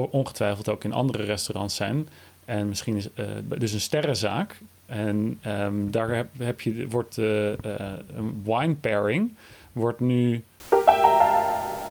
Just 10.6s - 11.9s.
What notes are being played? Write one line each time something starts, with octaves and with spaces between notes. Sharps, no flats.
G4 A#4
E5 G5
G5 A#5
F5 A5